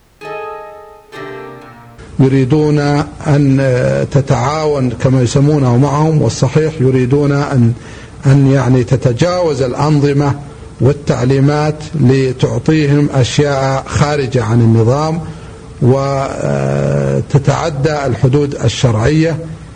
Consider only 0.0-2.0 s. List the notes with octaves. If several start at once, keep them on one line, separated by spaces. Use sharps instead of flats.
G#4 A4 D#5
C3 A#3 D4 F4 G4 A4
A#2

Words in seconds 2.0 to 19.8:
يريدون أن تتعاون كما يسمونه معهم والصحيح يريدون أن أن يعني تتجاوز الأنظمة والتعليمات لتعطيهم أشياء خارجة عن النظام وتتعدى الحدود الشرعية.